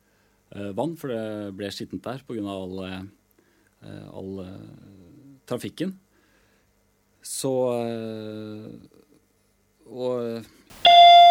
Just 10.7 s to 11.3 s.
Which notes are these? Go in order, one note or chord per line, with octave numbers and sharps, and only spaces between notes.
F5